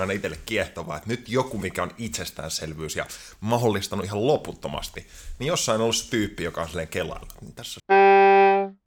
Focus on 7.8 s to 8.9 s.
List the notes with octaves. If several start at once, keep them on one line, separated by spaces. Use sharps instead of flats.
G3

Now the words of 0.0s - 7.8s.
aina itselle kiehtovaa, että nyt joku, mikä on itsestäänselvyys ja mahdollistanut ihan loputtomasti, niin jossain on ollut se tyyppi, joka on silleen kelailla. Niin tässä